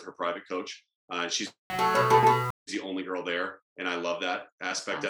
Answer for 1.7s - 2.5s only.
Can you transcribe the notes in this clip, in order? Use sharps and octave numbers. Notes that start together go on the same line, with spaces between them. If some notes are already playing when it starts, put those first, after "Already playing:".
Already playing: F#3
A3 A4
B2 C#5
B2 A4
A4
B2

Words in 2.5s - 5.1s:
the only girl there, and I love that aspect awesome.